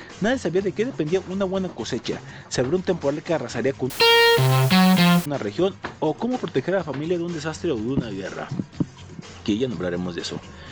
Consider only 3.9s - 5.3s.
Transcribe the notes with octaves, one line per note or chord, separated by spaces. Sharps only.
A#4
C3
F#3
F3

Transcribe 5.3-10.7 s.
una región o cómo proteger a la familia de un desastre o de una guerra. Que ya nombraremos de eso.